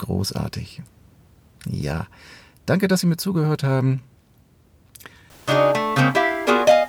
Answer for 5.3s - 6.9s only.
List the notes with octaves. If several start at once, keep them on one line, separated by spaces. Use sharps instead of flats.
C#3 D4 D#4 F#4 G#4
A3
C#3 G#3 A#3 C4 C#4
E4 G4 E5 F5
B3 F4 F#4 G#4 A#4 D5
D#5 F5 G#5